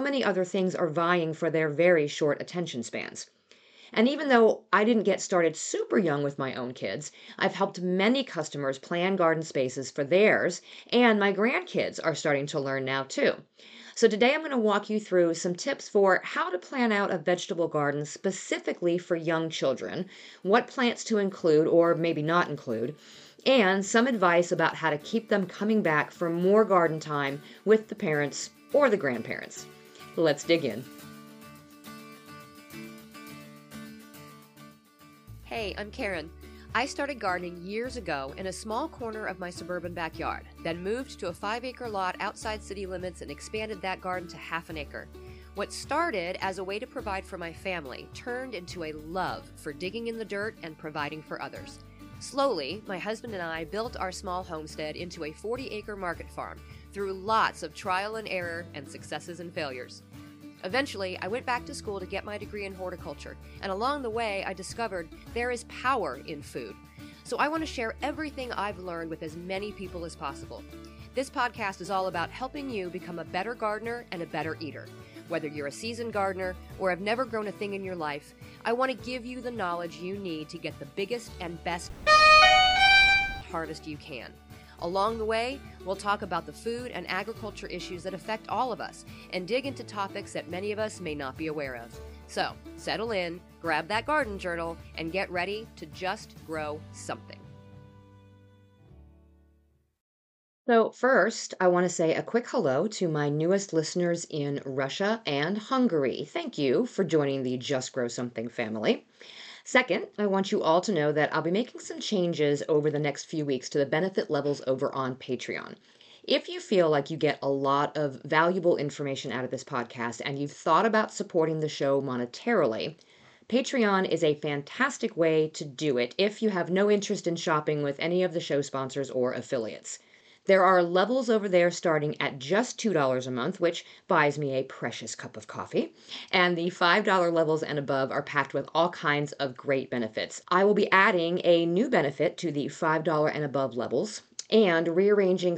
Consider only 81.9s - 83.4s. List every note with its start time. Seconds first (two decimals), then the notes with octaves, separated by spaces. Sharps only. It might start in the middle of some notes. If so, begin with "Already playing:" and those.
82.08 D#5
82.42 F#5
82.78 G5